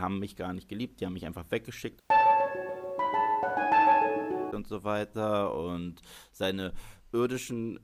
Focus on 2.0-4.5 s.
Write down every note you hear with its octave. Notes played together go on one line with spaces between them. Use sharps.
C#5 A5
C#5
C#5
F#4
C#5
C#5
D#4 B5
G#4 A5
G#4
C#5 F#5
D#4 G#5
D#4 A5
C#5 G#5
A4
D#4
F#4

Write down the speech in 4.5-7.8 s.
und so weiter. Und seine irdischen